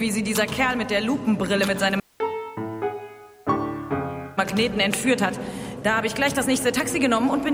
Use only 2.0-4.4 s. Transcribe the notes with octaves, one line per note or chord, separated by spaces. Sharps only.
A4 A#5
A2
G#4 F#5
D2 A2 D4 G4 C#6
F2 C#3